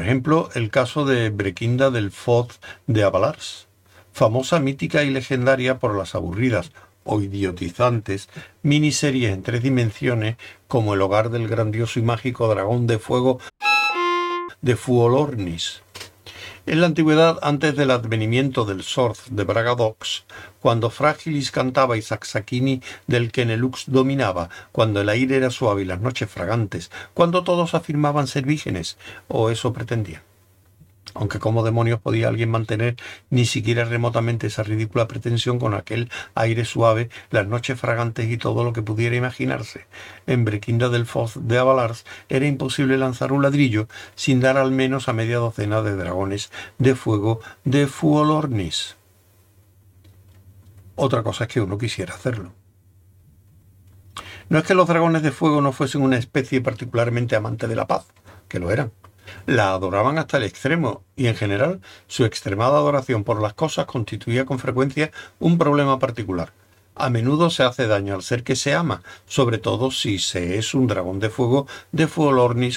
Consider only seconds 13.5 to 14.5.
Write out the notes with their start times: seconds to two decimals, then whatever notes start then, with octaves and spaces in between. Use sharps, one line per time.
13.63 G#5 E6
13.92 F4